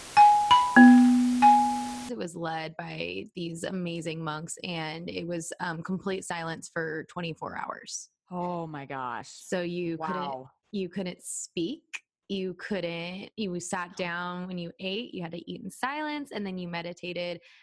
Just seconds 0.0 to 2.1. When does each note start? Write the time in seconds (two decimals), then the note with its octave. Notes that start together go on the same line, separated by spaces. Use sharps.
0.17 G#5
0.51 B5
0.76 B3
1.42 G#5